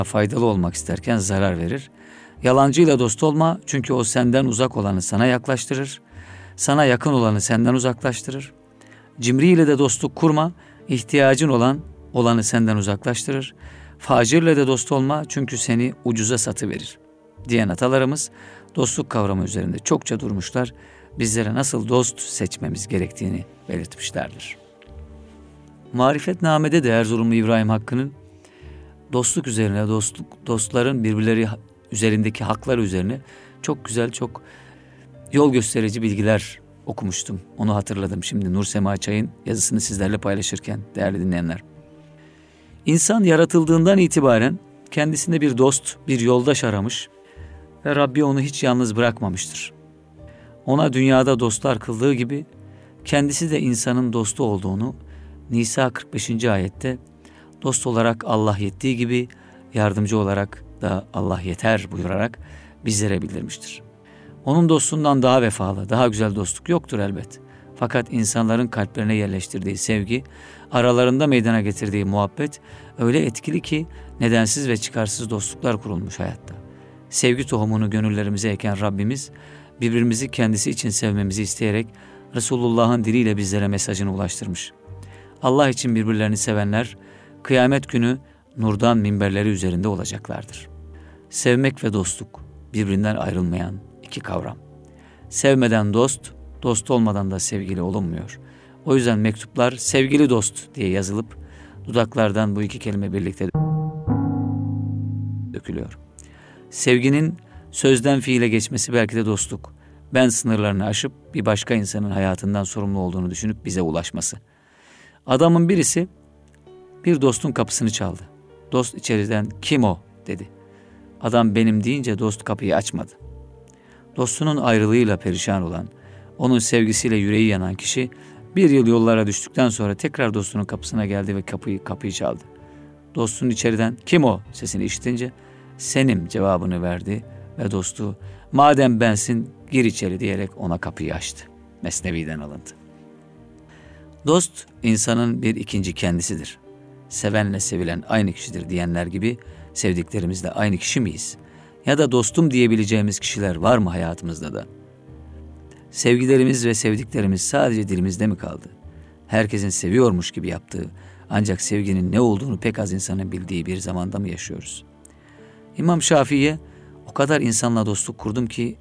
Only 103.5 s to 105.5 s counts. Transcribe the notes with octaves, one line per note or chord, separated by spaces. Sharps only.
D#3
G#2 D#3 B3 C#4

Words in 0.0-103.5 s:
faydalı olmak isterken zarar verir. Yalancıyla dost olma çünkü o senden uzak olanı sana yaklaştırır. Sana yakın olanı senden uzaklaştırır. Cimriyle de dostluk kurma, ihtiyacın olan olanı senden uzaklaştırır. Facirle de dost olma çünkü seni ucuza satı verir. Diyen atalarımız dostluk kavramı üzerinde çokça durmuşlar. Bizlere nasıl dost seçmemiz gerektiğini belirtmişlerdir. Marifetname'de de Erzurumlu İbrahim Hakkı'nın dostluk üzerine, dostluk dostların birbirleri üzerindeki haklar üzerine çok güzel, çok yol gösterici bilgiler okumuştum. Onu hatırladım şimdi Nur Sema Çay'ın yazısını sizlerle paylaşırken değerli dinleyenler. İnsan yaratıldığından itibaren kendisinde bir dost, bir yoldaş aramış ve Rabbi onu hiç yalnız bırakmamıştır. Ona dünyada dostlar kıldığı gibi kendisi de insanın dostu olduğunu Nisa 45. ayette dost olarak Allah yettiği gibi yardımcı olarak da Allah yeter buyurarak bizlere bildirmiştir. Onun dostundan daha vefalı, daha güzel dostluk yoktur elbet. Fakat insanların kalplerine yerleştirdiği sevgi, aralarında meydana getirdiği muhabbet öyle etkili ki nedensiz ve çıkarsız dostluklar kurulmuş hayatta. Sevgi tohumunu gönüllerimize eken Rabbimiz birbirimizi kendisi için sevmemizi isteyerek Resulullah'ın diliyle bizlere mesajını ulaştırmış. Allah için birbirlerini sevenler kıyamet günü nurdan minberleri üzerinde olacaklardır. Sevmek ve dostluk birbirinden ayrılmayan iki kavram. Sevmeden dost, dost olmadan da sevgili olunmuyor. O yüzden mektuplar sevgili dost diye yazılıp dudaklardan bu iki kelime birlikte